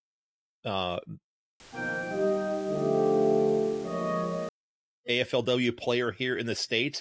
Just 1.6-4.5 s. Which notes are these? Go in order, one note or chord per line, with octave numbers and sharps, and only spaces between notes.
B2 D#3 F3 A#3 G5
G3 D#4 G4 D#5
D3 F3 A3 G4
F3 G#3 A#3 C#5 D#5